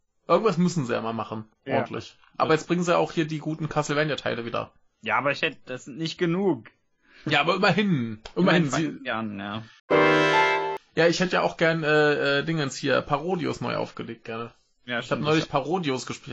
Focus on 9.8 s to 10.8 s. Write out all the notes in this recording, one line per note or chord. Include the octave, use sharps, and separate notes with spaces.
D#3 B3 E4 F4 G4 A#4 C5 D5
A5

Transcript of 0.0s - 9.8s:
Irgendwas müssen sie ja mal machen. Ja. Ordentlich. Aber jetzt bringen sie auch hier die guten Castlevania-Teile wieder. Ja, aber ich hätte, das sind nicht genug. Ja, aber immerhin. Immerhin. Sie, gern, ja.